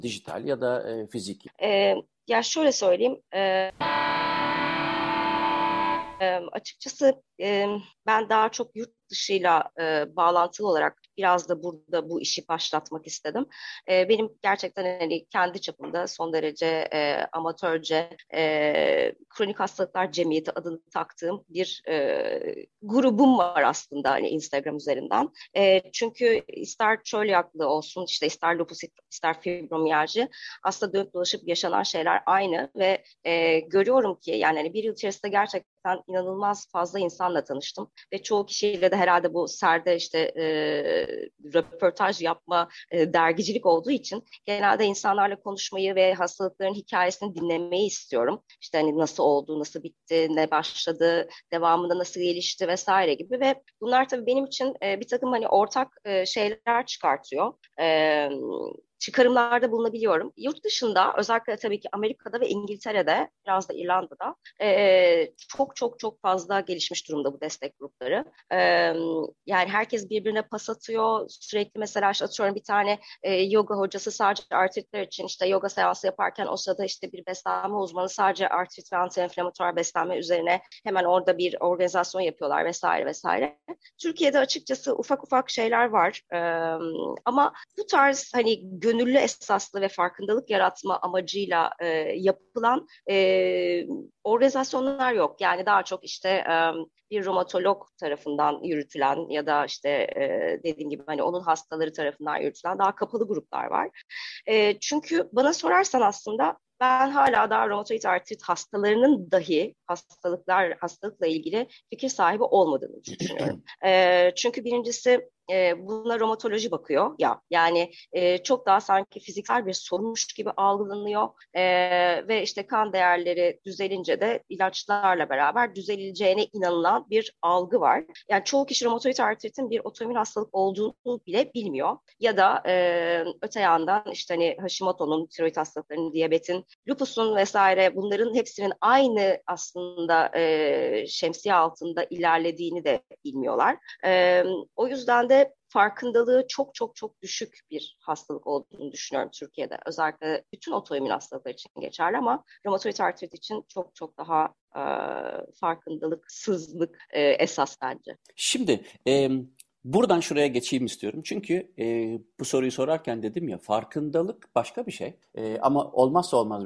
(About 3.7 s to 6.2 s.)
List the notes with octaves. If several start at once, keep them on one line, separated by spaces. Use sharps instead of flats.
D4 E4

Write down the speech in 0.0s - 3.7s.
Dijital ya da e, fiziki. E, ya şöyle söyleyeyim, e,